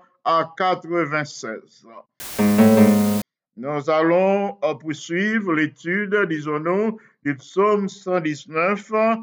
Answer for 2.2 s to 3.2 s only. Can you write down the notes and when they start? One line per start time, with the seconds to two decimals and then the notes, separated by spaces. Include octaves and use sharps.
2.38 G#2
2.58 A2
2.77 G#2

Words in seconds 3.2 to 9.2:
Nous allons poursuivre l'étude, disons-nous, du psaume 119,